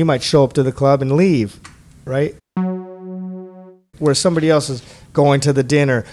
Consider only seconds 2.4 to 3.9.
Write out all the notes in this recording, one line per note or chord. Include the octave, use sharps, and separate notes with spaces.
F#3